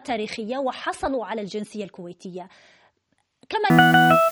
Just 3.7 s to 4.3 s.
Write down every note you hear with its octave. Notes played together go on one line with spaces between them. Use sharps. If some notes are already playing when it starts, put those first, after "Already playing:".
Already playing: E3 B3
F#5
F#5
E5